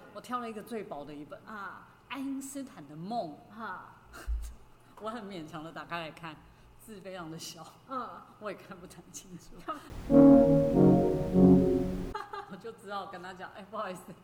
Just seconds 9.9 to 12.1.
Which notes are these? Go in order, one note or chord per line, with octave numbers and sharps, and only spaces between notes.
D#3 A#3 C#4
D#2 C#3 F#3 A#3 D#4
F2 C#3 F#3